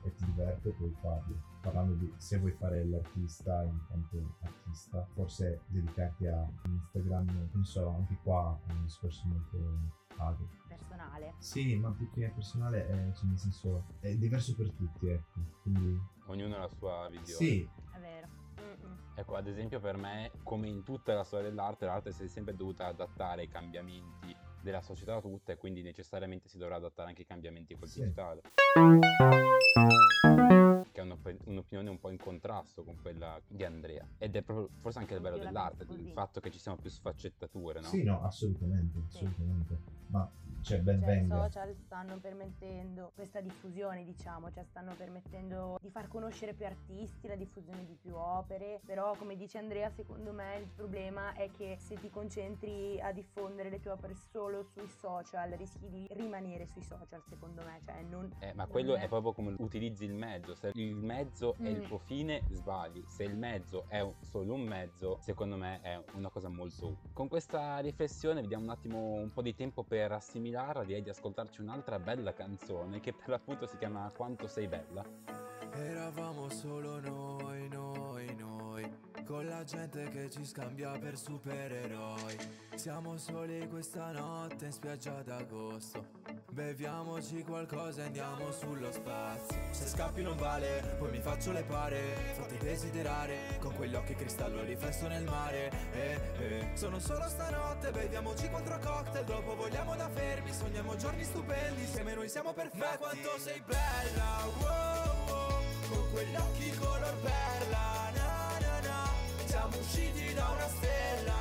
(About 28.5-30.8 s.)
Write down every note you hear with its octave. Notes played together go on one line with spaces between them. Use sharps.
C#5
E3
F#5
C3
C5
E7
A#2
E6
G#6
D#2
B3
F#3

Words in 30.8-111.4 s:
che è un'op- un'opinione un po' in contrasto con quella di Andrea. Ed è proprio forse anche il bello dell'arte, il fatto che ci siano più sfaccettature, no? Sì, no, assolutamente, assolutamente. Ma cioè ben Cioè, i venga. social stanno permettendo questa diffusione, diciamo, cioè stanno permettendo di far conoscere più artisti, la diffusione di più opere, però come dice Andrea, secondo me il problema è che se ti concentri a diffondere le tue opere solo sui social, rischi di rimanere sui social, secondo me, cioè non... Eh, ma non quello è proprio come utilizzi il mezzo. Se il mezzo è il Mm. tuo fine, sbagli. Se il mezzo è un- solo un mezzo, secondo me è una cosa molto utile. Con questa riflessione vediamo un attimo un po' di tempo per assimilarla. Direi di ascoltarci un'altra bella canzone che per l'appunto si chiama Quanto sei bella. Eravamo solo noi, noi, noi, con la gente che ci scambia per supereroi. Siamo soli questa notte in spiaggia d'agosto. Beviamoci qualcosa e andiamo sullo spazio. Se scappi non vale, poi mi faccio le pare. Fatti desiderare, con quegli occhi cristallo riflesso nel mare. Eh, eh. Sono solo stanotte, beviamoci quattro cocktail. Dopo vogliamo da fermi, sogniamo giorni stupendi. Insieme noi siamo perfetti. Ma quanto sei bella, wow. Con quegli occhi color perla, na na na. Siamo usciti da una stella,